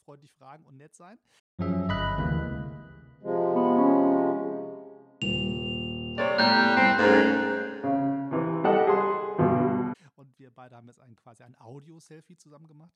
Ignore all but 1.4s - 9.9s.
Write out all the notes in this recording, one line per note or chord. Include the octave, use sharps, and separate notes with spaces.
F#2 F3 F#3 C#4 G#4 E5
G1 D#5 B5 F#6
D2 C3 E3 G#3 A#3
C3 F3 G#3
B3
C#4
D#1 F7
C3 C#5 D5
A2 G3 A3 B3 A#5 F#6 G6
C2 C4
G#2 A3 C#4 G#4 A#4
C#3
C3 E3
G3 G4 A4 D#5 F#5
G#4 C6
G2 B2 D3